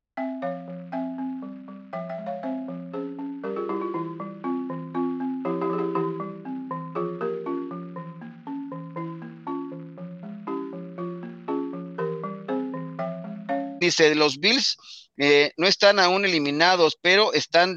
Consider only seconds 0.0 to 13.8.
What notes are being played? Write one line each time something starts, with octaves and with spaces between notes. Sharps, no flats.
C4 E5 G5
F3 C#5 F5
F3
C4 E5 G5
C4
G3
G3
F3 E5 G5
E5 G5
G#3
C#5 F5
C4 C5 E5
F3
C#4 G#4 C5
C#4
G3 G4 A#4
F4 G#4
G3 E4 G4
F4
E3 E4
G3
C4 F4
E3
C4 F4
C4
F3 E4 G4
E4 G4
F3 G#4
E4 G4
E3 E4 G4
G3
C4
E3
F3 F4 G#4
A#3 G4 A#4
C#4 F4
F3
E3
A#3
C#4
E3
E3 E4
A#3
C#4 F4
E3
F3
G#3
C#4 E4 G4
F3
F3 F4
A#3
C#4 F4 G#4
F3
E3 G4 A#4
G3
C4 G#4 C5
E3
F3 E5 G5
G#3
C#4 C#5 F5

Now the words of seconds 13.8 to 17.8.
dice: los Bills no están aún eliminados, pero están